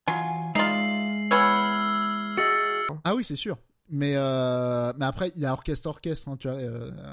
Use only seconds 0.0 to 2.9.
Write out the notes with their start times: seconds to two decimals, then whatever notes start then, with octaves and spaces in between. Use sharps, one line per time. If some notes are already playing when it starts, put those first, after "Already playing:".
0.08 E3 F#3 F4 G#5
0.55 G#3 D#4 F4 D5 E5 C7 F#7
1.31 E3 B3 C#5 E6 F6 G#6
2.37 F#4 G#4 D#5 E6 A6 C#7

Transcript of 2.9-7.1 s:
Hein. Ah oui, c'est sûr. Mais euh, mais après il y a orchestre orchestre hein, tu vois euh,